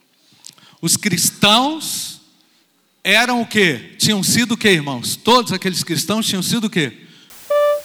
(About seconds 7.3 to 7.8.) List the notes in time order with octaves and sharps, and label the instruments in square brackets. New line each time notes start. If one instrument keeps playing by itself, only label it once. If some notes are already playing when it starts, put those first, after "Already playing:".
[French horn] D5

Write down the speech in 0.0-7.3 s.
Os cristãos eram o que? Tinham sido o que, irmãos? Todos aqueles cristãos tinham sido o que?